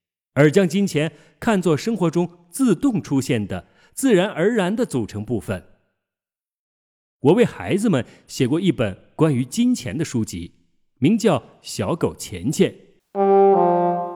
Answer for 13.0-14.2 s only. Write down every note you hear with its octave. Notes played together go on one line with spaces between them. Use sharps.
G3
F3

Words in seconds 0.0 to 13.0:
而将金钱看作生活中自动出现的、自然而然的组成部分。我为孩子们写过一本关于金钱的书籍，名叫《小狗钱钱》，